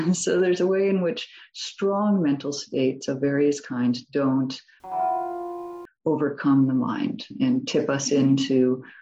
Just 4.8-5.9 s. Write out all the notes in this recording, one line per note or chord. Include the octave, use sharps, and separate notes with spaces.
F#3
E3
F4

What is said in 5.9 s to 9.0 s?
overcome the mind and tip us into